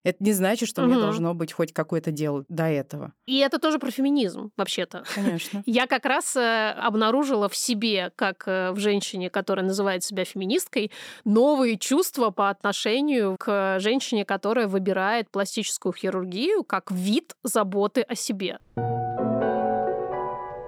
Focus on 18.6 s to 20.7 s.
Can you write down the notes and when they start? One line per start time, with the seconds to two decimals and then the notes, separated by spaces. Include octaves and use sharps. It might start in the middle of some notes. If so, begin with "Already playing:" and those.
18.77 A#2 A#4 F#5
19.17 A3 C4 F#4 B4 C5 E5
19.41 A4 B4 C#5 F#5 G5
19.87 F#4
20.11 B4 D5 G#5 B5